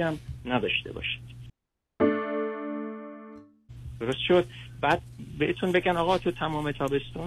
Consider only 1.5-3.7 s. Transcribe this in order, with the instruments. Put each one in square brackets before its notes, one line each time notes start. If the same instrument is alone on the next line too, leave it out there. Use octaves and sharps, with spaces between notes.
[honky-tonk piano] A3 D4